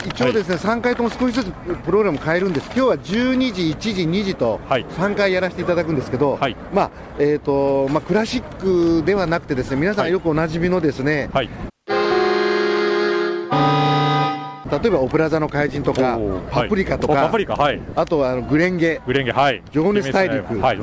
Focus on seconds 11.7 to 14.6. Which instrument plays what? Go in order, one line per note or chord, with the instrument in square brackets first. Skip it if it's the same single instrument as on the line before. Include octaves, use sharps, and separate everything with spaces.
[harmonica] F3 G#3 [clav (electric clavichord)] C5 G5
[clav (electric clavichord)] F#4
[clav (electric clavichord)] D3 C4 C#4 [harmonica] G5 B5 D#6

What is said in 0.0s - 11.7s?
一応ですね、はい、3回とも少しずつ プログラム変えるんです。今日は12時1時2時と3回やらせていただくんですけど、はい、まあえーとまあ、クラシックではなくてですね皆さんよくおなじみのですね、例